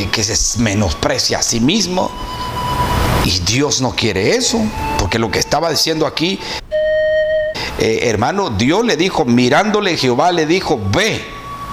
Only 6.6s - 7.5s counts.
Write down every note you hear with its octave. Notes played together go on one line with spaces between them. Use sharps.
D#5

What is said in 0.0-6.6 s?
se menosprecia a sí mismo. Y Dios no quiere eso, porque lo que estaba diciendo aquí,